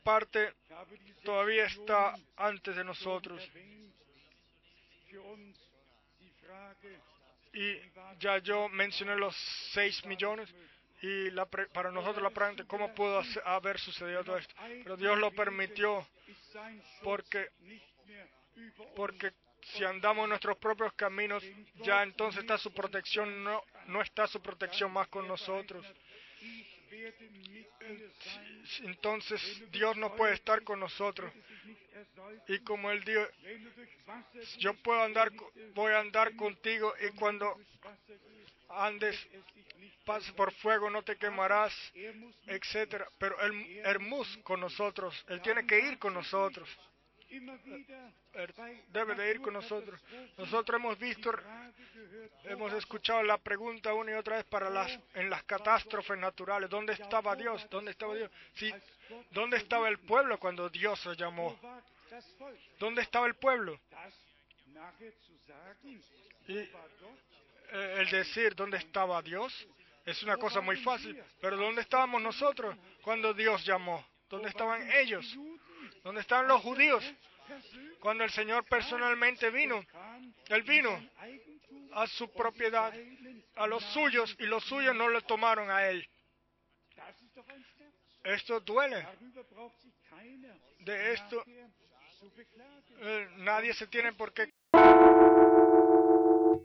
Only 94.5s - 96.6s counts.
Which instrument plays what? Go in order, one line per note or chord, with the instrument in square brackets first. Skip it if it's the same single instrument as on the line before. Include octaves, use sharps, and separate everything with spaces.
[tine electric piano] E4 F4 A4 F#5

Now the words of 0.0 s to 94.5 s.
parte todavía está antes de nosotros. Y ya yo mencioné los 6 millones. Y la pre- para nosotros la pregunta, ¿cómo pudo haber sucedido todo esto? Pero Dios lo permitió porque, porque si andamos nuestros propios caminos, ya entonces está su protección, no, no está su protección más con nosotros. Entonces Dios no puede estar con nosotros. Y como Él dijo, yo puedo andar, voy a andar contigo y cuando andes, pases por fuego, no te quemarás, Er etcétera. Pero Él, Hermus con nosotros, Él tiene que ir con nosotros. Bei debe de ir con nosotros. Nosotros hemos visto, hemos escuchado la pregunta una y otra vez para las, en las catástrofes naturales. ¿Dónde estaba Dios? ¿Dónde estaba Dios? Sí, ¿dónde estaba el pueblo cuando Dios se llamó? ¿Dónde estaba el pueblo? Y eh, el decir dónde estaba Dios es una cosa muy fácil. Pero ¿dónde estábamos nosotros cuando Dios llamó? ¿Dónde estaban ellos? ¿Dónde estaban los judíos? Cuando el Señor personalmente vino, Él vino a su propiedad, a los suyos, y los suyos no le tomaron a Él. Esto duele. De esto eh, nadie se tiene por qué